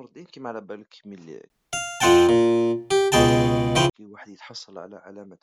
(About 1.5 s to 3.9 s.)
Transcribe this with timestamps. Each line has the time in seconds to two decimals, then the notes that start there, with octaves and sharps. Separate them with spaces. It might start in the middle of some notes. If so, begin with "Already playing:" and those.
1.73 F5
2.00 F2 F3 C4 F#5 G5 A5
2.29 A#2
2.91 G4
3.12 C#2 B2 G#4 G5 A5
3.75 C#3 E3 F3 G5